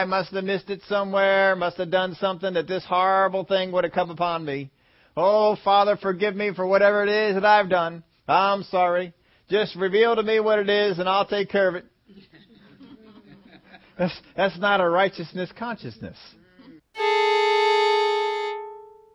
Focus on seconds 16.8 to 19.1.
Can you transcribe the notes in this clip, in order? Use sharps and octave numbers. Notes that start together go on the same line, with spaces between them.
G#4 A4